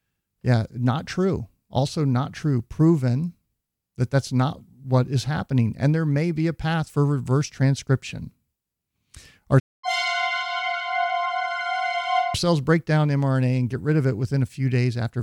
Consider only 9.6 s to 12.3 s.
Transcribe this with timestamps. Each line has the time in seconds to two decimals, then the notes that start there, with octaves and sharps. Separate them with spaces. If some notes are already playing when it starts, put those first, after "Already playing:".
9.83 F5 F#5 C6